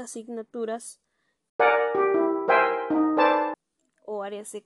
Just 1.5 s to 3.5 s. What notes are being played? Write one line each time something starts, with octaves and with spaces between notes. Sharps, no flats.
A#4 D5 F#5 G#5
G4
E4
A#4 C5 E5 G5 G#5 C6
D#4
A4 B4 C5 D5 G#5 A5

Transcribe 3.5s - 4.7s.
o áreas de